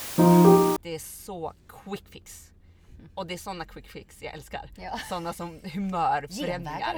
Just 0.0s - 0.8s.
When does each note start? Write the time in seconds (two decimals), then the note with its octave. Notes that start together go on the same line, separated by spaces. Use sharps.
0.18 F3 D#4 F4
0.45 G4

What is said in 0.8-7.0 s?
Det är så quick fix. Och det är såna quick fix jag älskar. Ja. Såna som Genvägar humörförändringar.